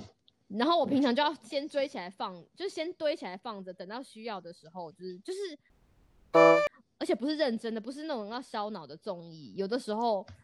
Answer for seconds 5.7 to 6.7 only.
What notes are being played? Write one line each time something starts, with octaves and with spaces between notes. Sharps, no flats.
E3 D5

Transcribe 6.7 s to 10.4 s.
而且不是认真的，不是那种要烧脑的综艺，有的时候。